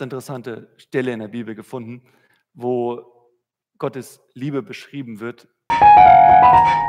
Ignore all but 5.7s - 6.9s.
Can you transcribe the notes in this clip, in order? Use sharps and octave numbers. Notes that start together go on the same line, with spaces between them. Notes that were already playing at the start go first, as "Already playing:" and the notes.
Already playing: A#5
G#5
F#5
F5
F#5
B5
A#5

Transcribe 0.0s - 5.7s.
interessante Stelle in der Bibel gefunden, wo Gottes Liebe beschrieben wird,